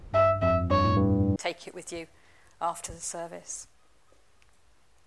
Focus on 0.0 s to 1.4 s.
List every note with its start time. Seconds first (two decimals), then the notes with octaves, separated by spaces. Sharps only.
0.13 G2 E5
0.42 F2 E5
0.70 G2 C#5
0.84 A2
0.96 G2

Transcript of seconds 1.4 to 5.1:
take it with you after the service.